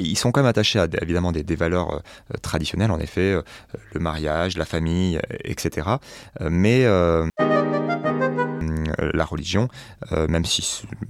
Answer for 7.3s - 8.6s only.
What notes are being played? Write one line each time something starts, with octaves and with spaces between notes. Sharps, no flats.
D#3 G#3 B3 D#4 G4 D#5
D#5
D5
D5
F5
D#3 G#3 B3 D#4 G4 D#5
C5
B4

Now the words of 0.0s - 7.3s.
Ils sont quand même attachés à évidemment des, des valeurs traditionnelles, en effet, euh, le mariage, la famille, euh, etc. Euh, mais